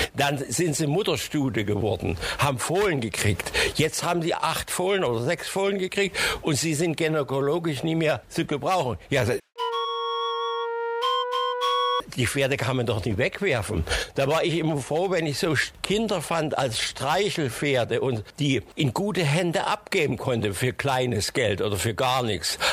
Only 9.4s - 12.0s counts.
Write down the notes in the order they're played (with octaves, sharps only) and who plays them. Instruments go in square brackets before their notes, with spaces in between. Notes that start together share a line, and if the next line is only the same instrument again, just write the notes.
[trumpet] A#4 [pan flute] B5
[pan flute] C#6
[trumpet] A#4
[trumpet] B4 [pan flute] C6
[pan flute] C6
C#6